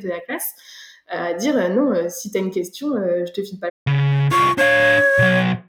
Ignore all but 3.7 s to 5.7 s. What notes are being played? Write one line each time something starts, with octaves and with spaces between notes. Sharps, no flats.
C#3
C2 F4 C#6
D4 C#5 F5
B2 F#3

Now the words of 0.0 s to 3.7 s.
de la classe à dire euh, non, euh, si tu as une question, euh, je te file pas